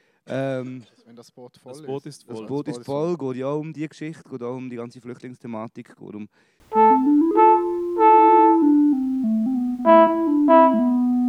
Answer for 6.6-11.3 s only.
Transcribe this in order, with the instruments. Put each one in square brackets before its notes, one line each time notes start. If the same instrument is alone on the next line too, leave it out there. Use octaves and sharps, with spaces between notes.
[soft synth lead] A3 [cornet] A4
[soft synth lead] C4
D4
E4
G#4
[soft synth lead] F4 [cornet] A4
[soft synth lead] E4 [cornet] A4
[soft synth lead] F4
E4
F4
E4
D4
C4
A3
C4
B3
B3
[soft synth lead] A3 [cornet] E4
[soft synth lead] E4
D4
[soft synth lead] C4 [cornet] E4
[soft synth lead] A3
B3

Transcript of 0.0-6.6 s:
Ähm, Wenn das Boot voll Das Boot ist. voll. das Boot ist voll, geht ja auch um die Geschichte, geht auch um die ganze Flüchtlingsthematik, geht um,